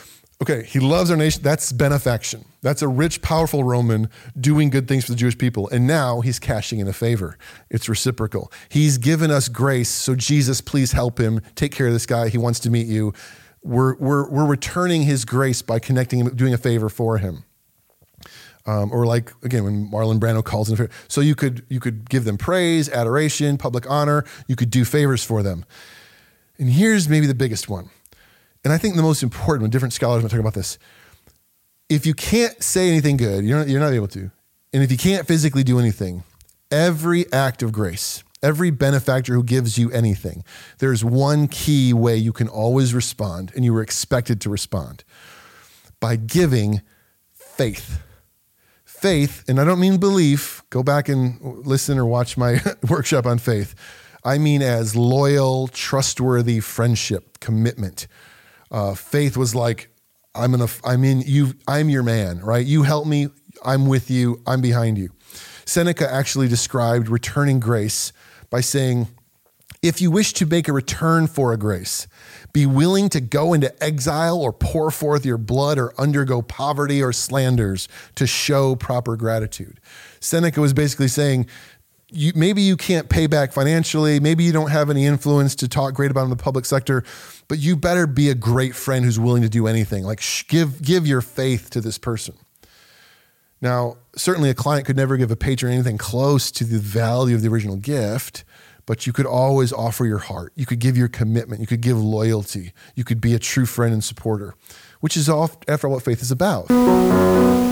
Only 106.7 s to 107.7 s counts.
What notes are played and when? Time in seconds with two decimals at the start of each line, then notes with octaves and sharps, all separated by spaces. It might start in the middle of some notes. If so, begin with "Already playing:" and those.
Already playing: B3
106.87 F#3
107.10 F#2
107.35 B3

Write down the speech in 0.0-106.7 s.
Okay, he loves our nation. That's benefaction. That's a rich, powerful Roman doing good things for the Jewish people. And now he's cashing in a favor. It's reciprocal. He's given us grace. So, Jesus, please help him. Take care of this guy. He wants to meet you. We're, we're, we're returning his grace by connecting him, doing a favor for him. Um, or like again when Marlon Brando calls in. So you could you could give them praise, adoration, public honor. You could do favors for them. And here's maybe the biggest one, and I think the most important when different scholars are talking about this. If you can't say anything good, you're not, you're not able to, and if you can't physically do anything, every act of grace, every benefactor who gives you anything, there's one key way you can always respond, and you were expected to respond by giving faith faith, and I don't mean belief, go back and listen or watch my workshop on faith. I mean as loyal, trustworthy friendship, commitment. Uh, faith was like, I'm gonna, I'm in you, I'm your man, right? You help me, I'm with you, I'm behind you. Seneca actually described returning grace by saying, if you wish to make a return for a grace, be willing to go into exile or pour forth your blood or undergo poverty or slanders to show proper gratitude. Seneca was basically saying, you, maybe you can't pay back financially. Maybe you don't have any influence to talk great about in the public sector, but you better be a great friend who's willing to do anything. Like sh- give, give your faith to this person. Now, certainly a client could never give a patron anything close to the value of the original gift, but you could always offer your heart. You could give your commitment. You could give loyalty. You could be a true friend and supporter, which is after all what faith is about.